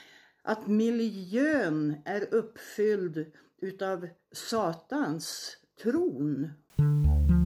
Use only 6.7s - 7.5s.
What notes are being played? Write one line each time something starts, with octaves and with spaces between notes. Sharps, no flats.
D3
D2
F3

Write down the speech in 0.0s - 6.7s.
Att miljön är uppfylld utav Satans tron